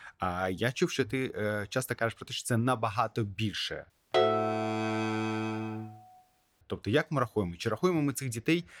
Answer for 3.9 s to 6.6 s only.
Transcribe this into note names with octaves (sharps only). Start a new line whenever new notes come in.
A2 F#4 A4 C5 E5 F#5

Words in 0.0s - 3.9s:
А я чув, що ти е, часто кажеш про те, що це набагато більше.